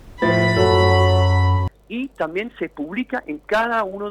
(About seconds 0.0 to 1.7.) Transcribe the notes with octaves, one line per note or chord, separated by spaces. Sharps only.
A2 F3 B5 A6
F#2 F#3 F#4 A4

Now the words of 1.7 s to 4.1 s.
y también se publica en cada uno